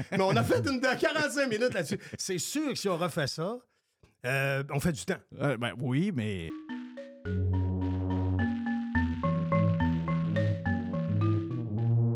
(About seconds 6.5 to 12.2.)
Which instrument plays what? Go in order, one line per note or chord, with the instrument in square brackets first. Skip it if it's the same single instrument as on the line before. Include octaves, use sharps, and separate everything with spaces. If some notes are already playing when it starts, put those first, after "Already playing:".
Already playing: [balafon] D#4
B3
C#5
[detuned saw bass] F#2 [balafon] G#4
[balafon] C#4
C#4
C#4
A#3
A#3
[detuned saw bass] E2 [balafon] B3
[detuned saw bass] F#2 [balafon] E3
[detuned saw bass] G#2 [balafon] E3
[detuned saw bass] E2 [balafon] B3
[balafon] E3
[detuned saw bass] G#2
[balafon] C#5
[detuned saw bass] F#2 [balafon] A#3
[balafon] E3
[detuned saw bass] G#2
[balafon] E4
[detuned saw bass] B2 [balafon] D#4
[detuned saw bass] A#2
G#2
[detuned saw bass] A#2 [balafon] A#3